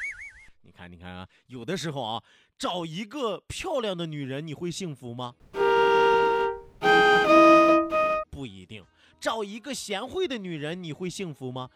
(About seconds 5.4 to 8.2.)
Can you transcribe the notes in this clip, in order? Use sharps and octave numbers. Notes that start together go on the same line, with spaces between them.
G4 A#4
G#4 G5
E4 D#5
D#5